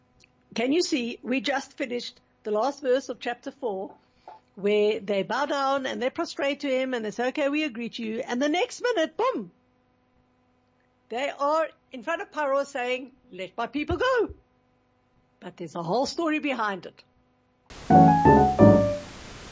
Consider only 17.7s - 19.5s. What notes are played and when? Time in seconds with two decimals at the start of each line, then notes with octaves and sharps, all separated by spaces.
17.90 F#2 E3 A3 C#4 F#5
18.08 G#5
18.25 D2 C#3 G#3 D4 A5
18.36 F#5
18.59 A1 G#2 F#3 A3 D4 D5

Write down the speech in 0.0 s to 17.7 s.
Can you see, we just finished the last verse of chapter four, where they bow down and they prostrate to him and they say, okay, we agree to you. And the next minute, boom, they are in front of Paro saying, let my people go. But there's a whole story behind it.